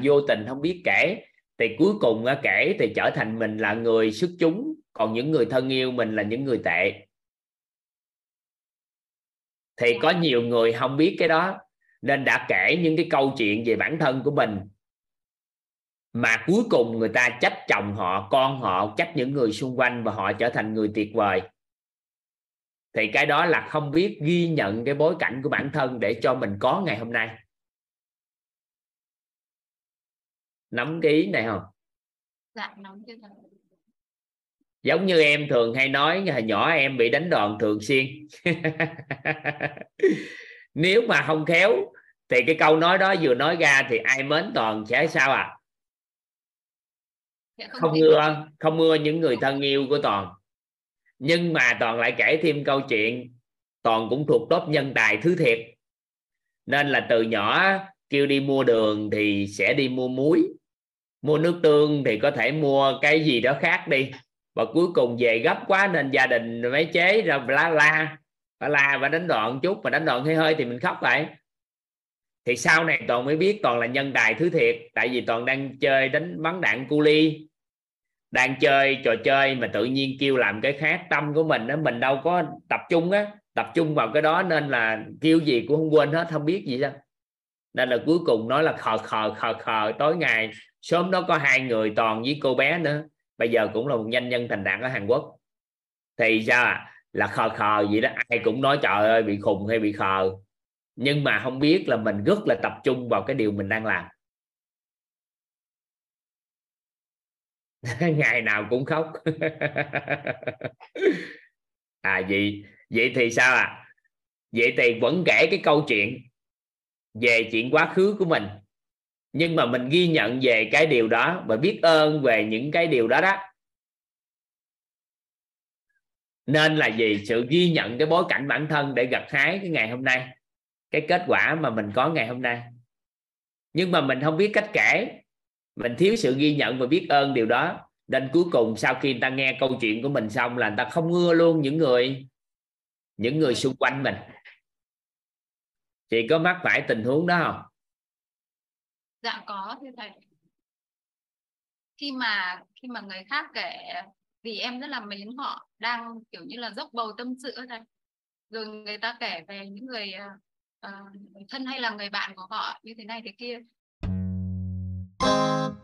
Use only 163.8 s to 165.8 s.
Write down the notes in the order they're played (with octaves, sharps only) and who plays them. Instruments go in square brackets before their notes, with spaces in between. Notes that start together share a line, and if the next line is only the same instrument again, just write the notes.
[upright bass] F#2
[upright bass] D#3 [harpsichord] G#3 C4 C6